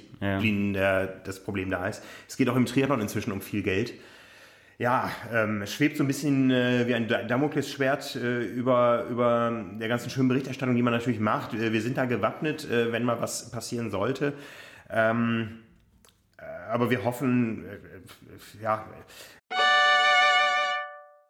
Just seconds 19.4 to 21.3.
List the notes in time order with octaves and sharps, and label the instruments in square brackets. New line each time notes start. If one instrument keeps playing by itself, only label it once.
[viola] D5 F#5